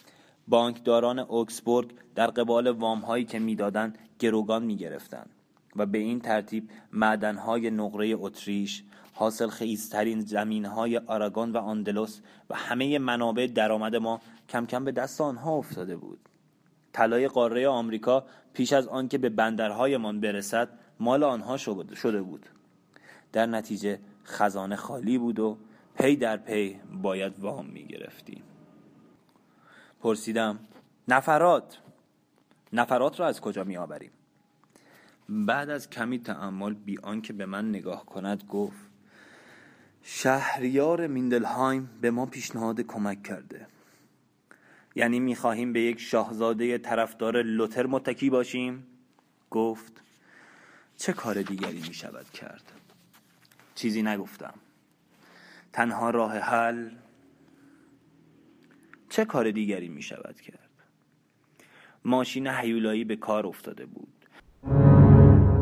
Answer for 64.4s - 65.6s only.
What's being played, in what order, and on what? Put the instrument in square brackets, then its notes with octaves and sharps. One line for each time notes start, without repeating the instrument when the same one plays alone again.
[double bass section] F1 D2 G2 C#3